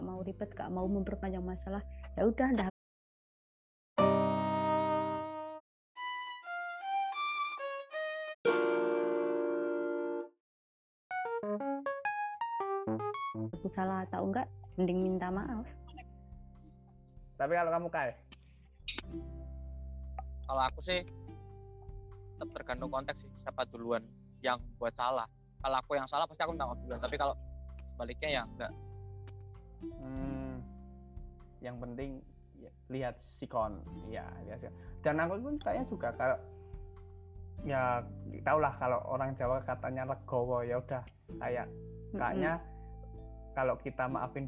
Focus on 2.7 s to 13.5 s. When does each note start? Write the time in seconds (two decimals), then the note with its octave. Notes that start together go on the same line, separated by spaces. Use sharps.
3.98 G2 C3 D#4 D5 D#5
5.98 B5
6.45 F5
6.83 G5
7.15 D6
7.60 C#5
7.92 D#5
8.45 D4 F4 F#4 A#4
11.11 F#5
11.25 A#4
11.43 G#3
11.60 C#4
11.86 C#5
12.05 G#5
12.41 A#5
12.60 G4
12.87 A2
12.99 G#4
13.14 C#6
13.34 A2